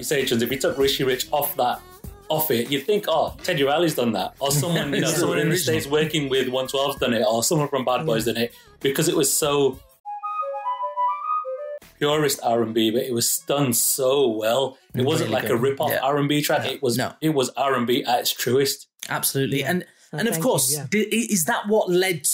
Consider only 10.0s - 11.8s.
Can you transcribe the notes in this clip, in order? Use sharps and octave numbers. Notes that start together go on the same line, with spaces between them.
G#5
D#6
C#5
G#5
B5
D5
B5
D6
D#6
C5
D5